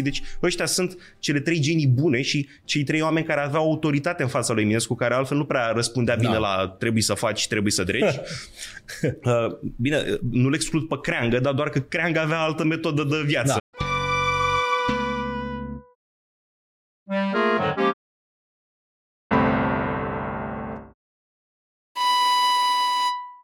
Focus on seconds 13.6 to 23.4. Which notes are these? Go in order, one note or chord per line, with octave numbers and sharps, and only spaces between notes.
F#1 C#3 B4 D6
C#2 A3 B3
G3
A3 A#3 F4 G#4 A#4
F2 G#2 D3 D#3 F#3 G#3
F3 G#3 A#3 C#4 G4
G1 C2 A3 C4 B5
B5